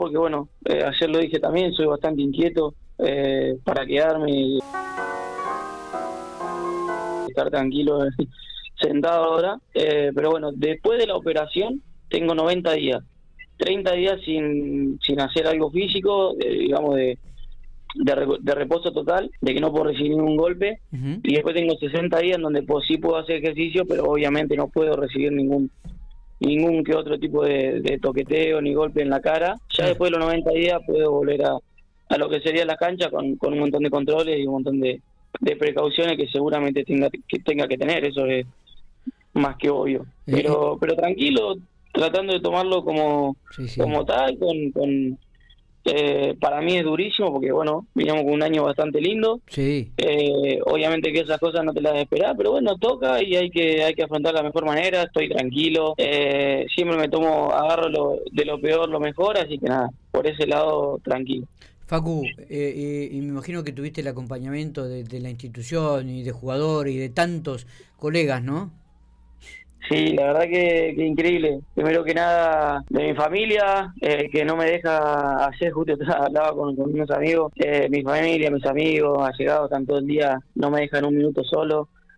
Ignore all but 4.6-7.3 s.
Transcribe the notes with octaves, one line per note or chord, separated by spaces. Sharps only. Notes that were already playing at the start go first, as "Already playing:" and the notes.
Already playing: C#4
F#4
F#3 A#3 D4 B4
C#5
G3 A#3 D#4 C5
F#3 B3 E4
F3 G#3 B3 C5
C5
A3 D4 F4 B4
B4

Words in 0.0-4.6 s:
porque bueno, eh, ayer lo dije también, soy bastante inquieto para quedarme y